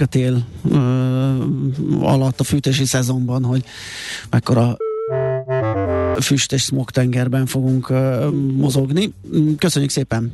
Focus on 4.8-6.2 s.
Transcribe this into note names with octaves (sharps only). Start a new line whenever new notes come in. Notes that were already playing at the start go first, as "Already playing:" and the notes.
Already playing: A4
C3
C3
A2
G2
F2 G4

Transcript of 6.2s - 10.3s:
füst és smog tengerben fogunk ö, mozogni. Köszönjük szépen,